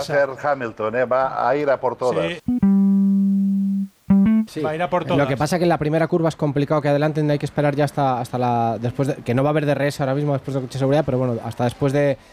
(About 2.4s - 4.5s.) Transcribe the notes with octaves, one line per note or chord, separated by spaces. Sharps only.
B3
G3
G3
A3